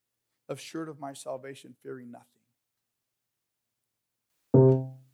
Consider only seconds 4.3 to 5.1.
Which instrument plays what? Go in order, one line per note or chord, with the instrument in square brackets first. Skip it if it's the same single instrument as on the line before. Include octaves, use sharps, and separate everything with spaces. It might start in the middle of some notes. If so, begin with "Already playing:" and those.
[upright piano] C3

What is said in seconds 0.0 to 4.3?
assured of my salvation, fearing nothing.